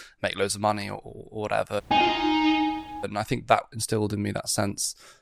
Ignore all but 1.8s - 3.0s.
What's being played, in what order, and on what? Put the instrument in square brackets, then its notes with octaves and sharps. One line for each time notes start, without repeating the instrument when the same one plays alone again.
[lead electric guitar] D#4 [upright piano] G#5
[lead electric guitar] F4
D#4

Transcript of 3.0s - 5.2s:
And I think that instilled in me that sense